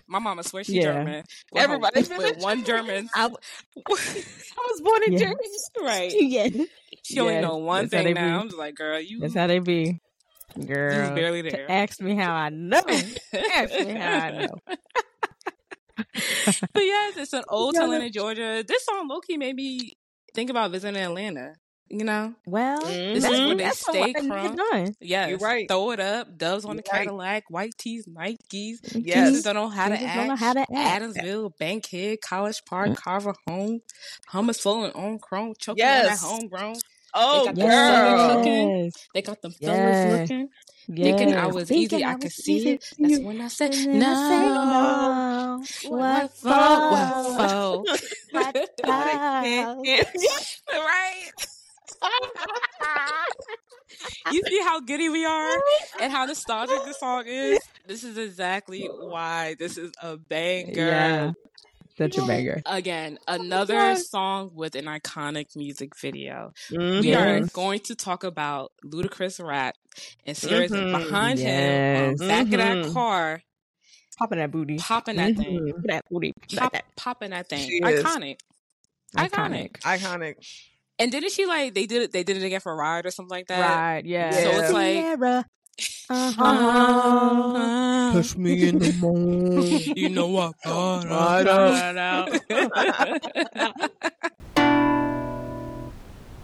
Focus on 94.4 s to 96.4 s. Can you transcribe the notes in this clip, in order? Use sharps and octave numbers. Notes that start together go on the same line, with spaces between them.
B2 D4 E4